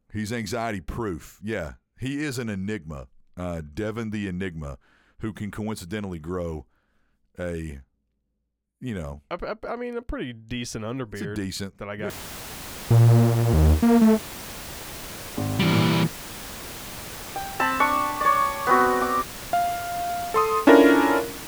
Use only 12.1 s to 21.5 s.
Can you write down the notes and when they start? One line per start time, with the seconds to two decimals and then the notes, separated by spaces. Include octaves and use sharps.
12.91 A#2
13.53 D#2
13.82 A#3
14.02 A3
15.37 G#1
15.59 E3 G3
15.72 A#2
17.36 G5
17.60 C4 A5 B5
17.80 D4 C#6
18.21 C#5 D5
18.67 B3 C4 F#4
19.02 D6
19.53 F5
20.34 A4 C6 D#6
20.67 C#4 D4 E4 F4 A4 A#4